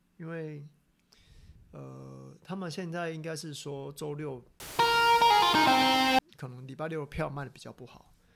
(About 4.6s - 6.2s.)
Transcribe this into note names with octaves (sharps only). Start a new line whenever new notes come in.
A#4
A#4
G#4
F4
D#4
C4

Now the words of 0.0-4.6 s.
因为呃，他们现在应该是说周六